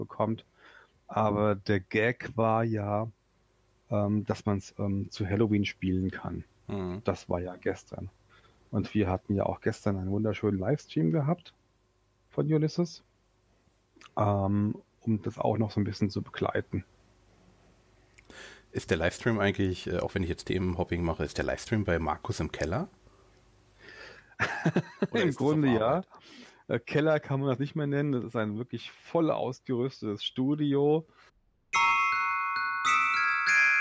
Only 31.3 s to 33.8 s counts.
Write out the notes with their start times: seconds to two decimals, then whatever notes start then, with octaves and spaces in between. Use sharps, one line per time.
31.73 A#5 C#6 E6 C7 C#7 D#7
32.12 F#6
32.56 F#6
32.85 D#6 E6 B6 C#7 D7 E7
33.14 F6 G#6
33.47 F#6 G#6 A6 C7 D7 D#7